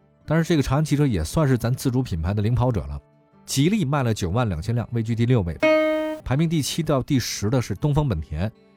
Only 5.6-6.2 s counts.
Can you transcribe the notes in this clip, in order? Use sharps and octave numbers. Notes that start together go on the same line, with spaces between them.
D#4